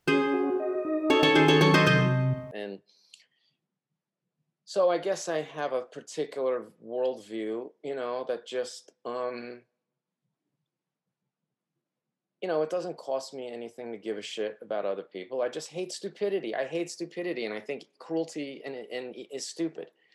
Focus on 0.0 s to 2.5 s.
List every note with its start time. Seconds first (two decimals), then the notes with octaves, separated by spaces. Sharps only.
0.07 C#4 G#4 C5
0.34 F#4
0.60 D#5
0.85 D#4
1.10 C#4 A4 C#5
1.23 A4 C#5
1.35 D#3 G#4 C5
1.48 A4 C#5
1.61 F#3 A4 C#5
1.74 C5 D#5
1.86 C3 C5 D#5